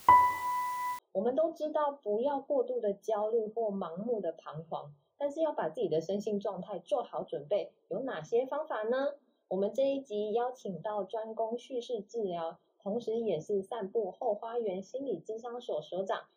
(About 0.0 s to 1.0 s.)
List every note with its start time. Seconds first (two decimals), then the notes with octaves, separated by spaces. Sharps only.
0.08 B5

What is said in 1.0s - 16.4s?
我们都知道，不要过度的焦虑或盲目的彷徨，但是要把自己的身心状态做好准备。有哪些方法呢？我们这一集邀请到专攻叙事治疗，同时也是散步后花园心理咨商所所长，